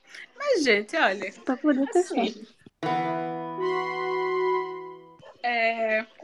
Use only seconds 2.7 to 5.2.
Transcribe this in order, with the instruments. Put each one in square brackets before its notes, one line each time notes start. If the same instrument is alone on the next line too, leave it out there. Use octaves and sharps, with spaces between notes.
[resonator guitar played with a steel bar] E3 B3
[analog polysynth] F#4 B5 C6